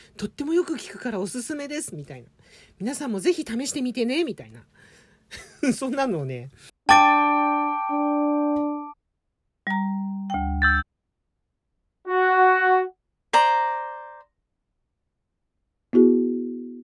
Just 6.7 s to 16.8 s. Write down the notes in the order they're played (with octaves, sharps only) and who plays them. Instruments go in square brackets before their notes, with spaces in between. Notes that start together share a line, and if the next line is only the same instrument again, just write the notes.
[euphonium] D4 [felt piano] G5 A6 [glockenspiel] A5 D6 D7
[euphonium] D4
[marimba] G3 A#5
D2 G5
[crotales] E6 G6 A6
[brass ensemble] F#4
[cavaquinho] C5 D5 A#5
[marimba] B3 E4 F#4 G#4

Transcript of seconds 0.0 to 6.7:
とってもよく効くからおすすめですみたいな。皆さんもぜひ試してみてねみたいな。そんなのをね、